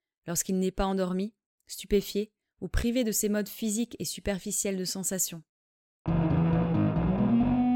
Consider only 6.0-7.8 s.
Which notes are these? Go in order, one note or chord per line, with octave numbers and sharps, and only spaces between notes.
F#1 E3
D#3
E2 C#3
E3
A#1 E3
E3
G#2 D#3
B1 E3
F#3
B2 G#3
A#3
F#1 B3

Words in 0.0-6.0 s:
lorsqu'il n'est pas endormi, stupéfié ou privé de ses modes physiques et superficiels de sensation.